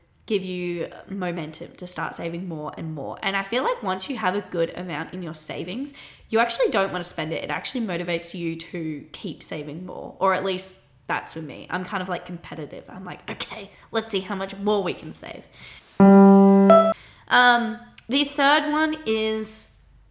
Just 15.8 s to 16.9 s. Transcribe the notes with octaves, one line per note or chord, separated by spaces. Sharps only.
G3
E5